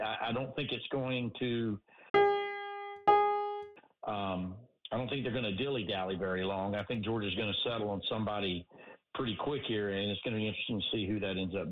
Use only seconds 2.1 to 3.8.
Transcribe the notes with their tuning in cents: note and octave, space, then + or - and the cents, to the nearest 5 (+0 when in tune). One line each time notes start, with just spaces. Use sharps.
G#4 -45
G#4 -15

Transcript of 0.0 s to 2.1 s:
I, I don't think it's going to.